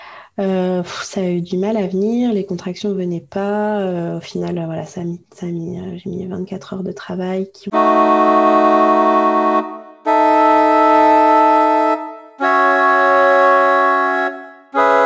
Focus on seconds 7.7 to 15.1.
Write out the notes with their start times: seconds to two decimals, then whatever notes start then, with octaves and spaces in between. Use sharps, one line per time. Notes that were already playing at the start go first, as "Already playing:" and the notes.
7.72 A3 D#4 F#4
10.06 D#4 A4 E5
12.40 C#4 F#4 C#5 E5
14.74 C#4 G#4 B4 E5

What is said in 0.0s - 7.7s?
ça a eu du mal à venir, les contractions ne venaient pas. au final, voilà, ça a mis, ça mis j'ai mis 24 heures de travail qui